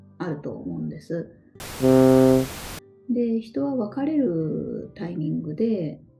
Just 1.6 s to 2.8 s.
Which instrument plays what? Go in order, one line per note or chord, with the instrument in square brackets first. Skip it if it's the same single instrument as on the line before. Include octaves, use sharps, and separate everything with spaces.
[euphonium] C3